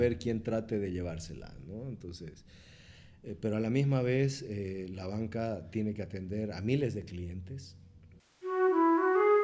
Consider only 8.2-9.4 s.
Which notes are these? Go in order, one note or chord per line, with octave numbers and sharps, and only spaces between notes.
F#4
E4
F#4
G#4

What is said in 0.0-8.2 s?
haber quien trate de llevársela, ¿no? Entonces. Eh, pero a la misma vez, eh, la banca tiene que atender a miles de clientes